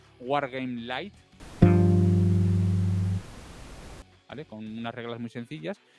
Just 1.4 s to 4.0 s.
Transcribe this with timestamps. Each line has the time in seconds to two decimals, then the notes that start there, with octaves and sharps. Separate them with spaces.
1.62 G2 F3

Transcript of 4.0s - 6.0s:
¿vale? Con unas reglas muy sencillas